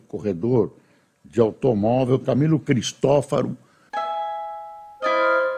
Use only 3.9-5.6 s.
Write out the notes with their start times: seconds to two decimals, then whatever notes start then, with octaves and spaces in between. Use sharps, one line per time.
3.93 E5 G#5
5.02 E4 C5 D5 D#5 F6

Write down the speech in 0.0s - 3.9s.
corredor de automóvel. Camilo Cristófaro